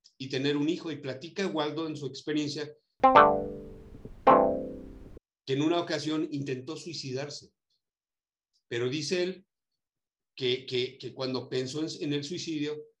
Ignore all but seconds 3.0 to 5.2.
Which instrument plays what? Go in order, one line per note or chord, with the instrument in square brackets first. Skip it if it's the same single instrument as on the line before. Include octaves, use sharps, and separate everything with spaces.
[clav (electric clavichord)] C4
G2 D3 A3 D4
G2 E3 A3 C4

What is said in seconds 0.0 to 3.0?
y tener un hijo y platica Waldo en su experiencia